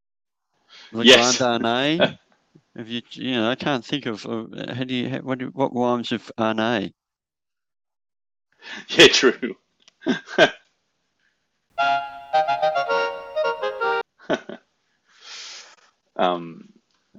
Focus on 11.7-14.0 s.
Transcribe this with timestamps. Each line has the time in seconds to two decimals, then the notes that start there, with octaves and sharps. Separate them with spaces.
11.79 F5 G#5
12.34 D#5 G5
12.48 F5 G#5
12.62 D#5 G5
12.75 C#5 F5
12.89 A#4 C#5
13.36 D#5
13.44 A#4 C#5
13.62 G#4 C5
13.81 G4 A#4